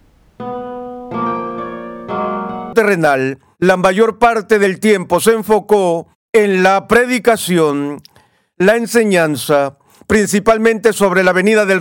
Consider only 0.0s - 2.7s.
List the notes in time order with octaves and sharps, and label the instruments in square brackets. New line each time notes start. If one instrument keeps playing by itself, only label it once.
[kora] B3
F3 A#3
G5
C#5 D5
F#3 G#3 A#3
F#5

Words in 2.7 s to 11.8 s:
terrenal, la mayor parte del tiempo se enfocó en la predicación, la enseñanza, principalmente sobre la venida del